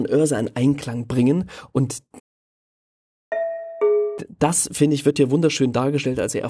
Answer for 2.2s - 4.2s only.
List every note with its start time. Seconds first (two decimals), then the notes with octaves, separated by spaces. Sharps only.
3.32 E5
3.81 G#4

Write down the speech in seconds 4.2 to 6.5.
das, finde ich, wird hier wunderschön dargestellt. Also er